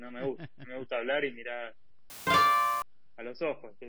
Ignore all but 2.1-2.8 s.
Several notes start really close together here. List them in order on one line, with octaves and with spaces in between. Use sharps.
C5 F5 D5